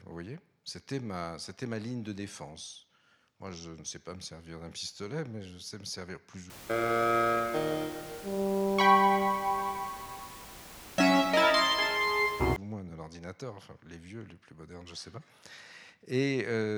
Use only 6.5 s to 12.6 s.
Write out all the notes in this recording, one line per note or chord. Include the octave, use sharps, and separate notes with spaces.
A#2
D#3
G3
G5 B5 C#6
F#3 C#4 E5
E4 A#4 D#5 A6
C6
G#4 A5
C2 F#2 B2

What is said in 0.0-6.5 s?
Vous voyez C'était ma, ma ligne de défense. Moi, je ne sais pas me servir d'un pistolet, mais je sais me servir plus